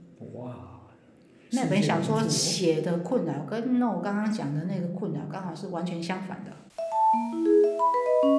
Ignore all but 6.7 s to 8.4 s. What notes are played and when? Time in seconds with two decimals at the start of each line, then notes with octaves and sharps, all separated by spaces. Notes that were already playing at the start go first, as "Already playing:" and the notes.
6.78 E5
6.92 A5
7.13 A#3
7.33 E4
7.45 G#4
7.64 E5
7.79 B5
7.94 B4
8.06 D#5
8.23 C#4